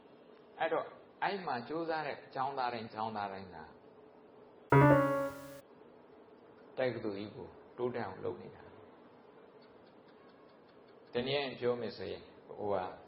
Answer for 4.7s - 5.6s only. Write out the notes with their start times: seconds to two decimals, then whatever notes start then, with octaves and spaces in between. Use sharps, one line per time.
4.72 C#3
4.81 D4
4.90 C#4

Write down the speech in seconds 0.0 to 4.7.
အဲ့တော့အဲ့မှာစူးစမ်းတဲ့အကြောင်းသားတိုင်းအကြောင်းသားတိုင်းက